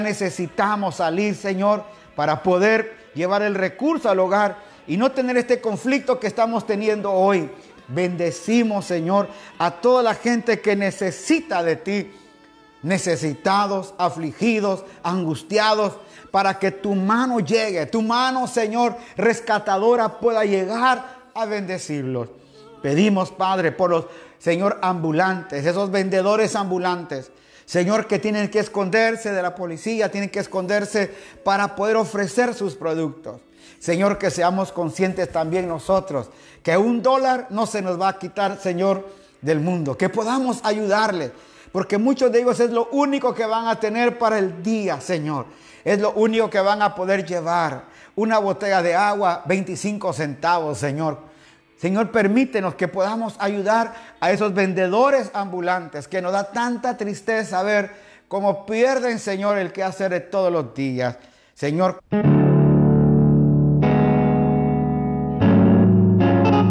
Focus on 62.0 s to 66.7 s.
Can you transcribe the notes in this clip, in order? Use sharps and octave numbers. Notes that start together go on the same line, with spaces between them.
G#3
D2 D3 F#3 A3
G#3 B3
G#2 F#3 A3 C#4
C#4 F4
A4
G#4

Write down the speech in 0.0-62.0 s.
necesitamos salir, Señor, para poder llevar el recurso al hogar y no tener este conflicto que estamos teniendo hoy. Bendecimos, Señor, a toda la gente que necesita de ti, necesitados, afligidos, angustiados, para que tu mano llegue, tu mano, Señor, rescatadora pueda llegar a bendecirlos. Pedimos, Padre, por los, Señor, ambulantes, esos vendedores ambulantes. Señor, que tienen que esconderse de la policía, tienen que esconderse para poder ofrecer sus productos. Señor, que seamos conscientes también nosotros, que un dólar no se nos va a quitar, Señor, del mundo, que podamos ayudarles, porque muchos de ellos es lo único que van a tener para el día, Señor. Es lo único que van a poder llevar. Una botella de agua, 25 centavos, Señor. Señor, permítenos que podamos ayudar a esos vendedores ambulantes que nos da tanta tristeza ver cómo pierden, Señor, el que hacer de todos los días. Señor,